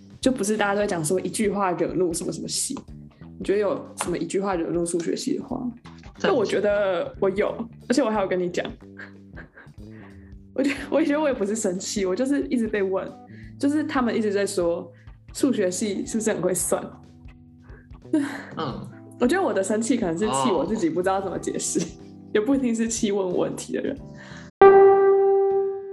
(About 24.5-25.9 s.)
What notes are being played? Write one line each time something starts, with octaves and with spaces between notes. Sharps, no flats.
G4